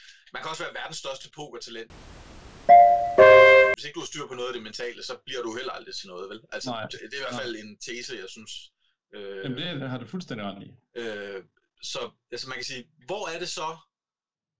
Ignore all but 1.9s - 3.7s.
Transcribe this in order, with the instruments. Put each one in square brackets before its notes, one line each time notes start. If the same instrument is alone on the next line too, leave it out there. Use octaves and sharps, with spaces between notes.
[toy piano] D5 F5
[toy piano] G4 D#5 [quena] C5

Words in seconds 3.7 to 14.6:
Hvis ikke du har styr på noget af det mentale, så bliver du heller aldrig til noget, vel? Altså, Nej. det, det er i hvert fald Nej. en tese, jeg synes... Øh, Jamen, det har du fuldstændig ret i. Øh, så altså, man kan sige, hvor er det så...